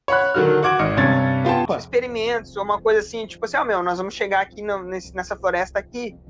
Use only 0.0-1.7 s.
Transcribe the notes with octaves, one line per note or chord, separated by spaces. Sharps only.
C#5 F#5 B5 F#6
D3 D#3 F#3 F#4 F6
F#4 F#5 D6 G#6 D7 F#7
G#1 D#5 F6 C#7
G2 C3 C#4 G#6 A6
B3 F4 G5 A5